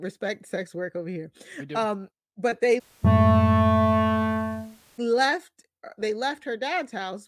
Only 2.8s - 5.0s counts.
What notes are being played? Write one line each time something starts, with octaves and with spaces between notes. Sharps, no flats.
F#2 A2 G#3 A3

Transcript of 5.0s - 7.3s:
left they left her dad's house